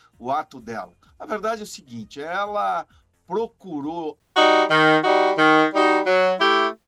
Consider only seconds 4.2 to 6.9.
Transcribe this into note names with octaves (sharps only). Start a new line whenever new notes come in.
G3 D#4 F#4
D#3
G3 D#4 F#4
D#3
G3 D#4 F#4
F#3
A3 E4 G4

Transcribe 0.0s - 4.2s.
o ato dela. A verdade é o seguinte: ela procurou